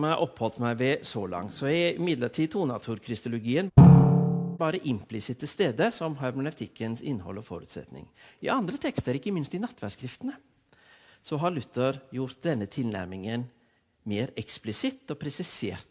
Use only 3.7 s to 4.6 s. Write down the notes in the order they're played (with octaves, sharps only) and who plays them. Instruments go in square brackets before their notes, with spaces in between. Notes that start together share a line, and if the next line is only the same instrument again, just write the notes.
[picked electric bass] C#3 F3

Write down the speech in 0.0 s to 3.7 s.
jeg har oppholdt meg ved så langt, så er imidlertid tonaturkristologien